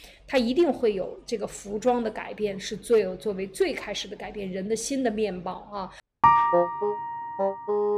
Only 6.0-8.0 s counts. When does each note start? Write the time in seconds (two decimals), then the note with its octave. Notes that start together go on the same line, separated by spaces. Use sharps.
6.24 A#5 D6
6.53 F3
6.81 G#3
7.39 G3
7.68 G#3